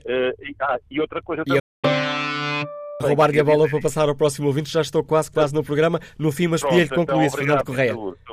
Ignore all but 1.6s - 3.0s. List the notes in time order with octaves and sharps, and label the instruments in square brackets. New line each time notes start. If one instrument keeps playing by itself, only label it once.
[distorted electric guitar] D3 [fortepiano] C4 [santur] D5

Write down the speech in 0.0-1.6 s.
uh, e, ah, e, outra coisa também.